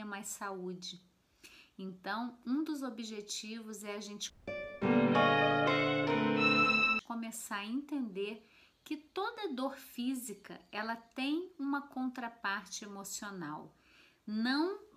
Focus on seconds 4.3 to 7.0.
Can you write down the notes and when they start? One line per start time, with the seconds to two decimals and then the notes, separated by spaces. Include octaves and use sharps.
4.47 D5
4.82 A#2 D3 G3 A#3 B3
5.15 G#4 C#5 D#5 F5
5.67 C5 E5 F#5
6.07 A3 C4 A#4 B4
6.38 E6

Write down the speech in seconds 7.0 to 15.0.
começar a entender que toda dor física ela tem uma contraparte emocional. Não